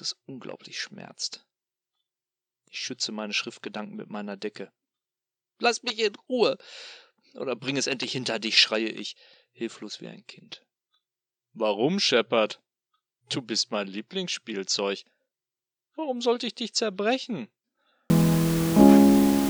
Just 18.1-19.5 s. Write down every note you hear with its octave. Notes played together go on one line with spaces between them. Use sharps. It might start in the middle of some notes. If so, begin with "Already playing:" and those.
Already playing: E3 G#3 B3
G#3 C#4 F4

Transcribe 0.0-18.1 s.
es unglaublich schmerzt. Ich schütze meine Schriftgedanken mit meiner Decke. Lass mich in Ruhe. Oder bring es endlich hinter dich, schreie ich, hilflos wie ein Kind. Warum, Shepard? Du bist mein Lieblingsspielzeug. Warum sollte ich dich zerbrechen?